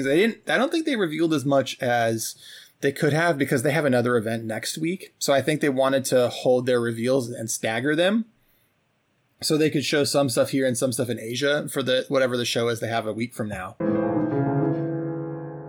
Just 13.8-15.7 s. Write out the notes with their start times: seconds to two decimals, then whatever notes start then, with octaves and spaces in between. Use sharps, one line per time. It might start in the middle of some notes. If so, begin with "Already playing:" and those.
Already playing: G#1 E3 C5
13.88 A2
13.95 C5
14.03 B1
14.16 E3
14.32 C#3
14.46 D2
14.60 E3